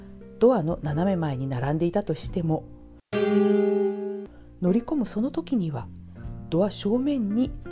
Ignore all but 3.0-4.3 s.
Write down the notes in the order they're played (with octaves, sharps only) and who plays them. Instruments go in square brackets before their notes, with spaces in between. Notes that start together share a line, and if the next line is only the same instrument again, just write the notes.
[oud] G#3 G4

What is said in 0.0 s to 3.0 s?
ドアの斜め前に並んでいたとしても